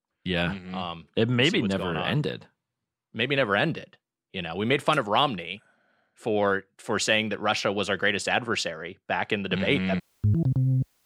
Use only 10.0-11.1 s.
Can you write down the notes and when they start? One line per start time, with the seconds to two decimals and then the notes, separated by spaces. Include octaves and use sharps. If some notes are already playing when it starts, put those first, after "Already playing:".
10.24 G#2
10.34 E3
10.45 C3
10.56 C3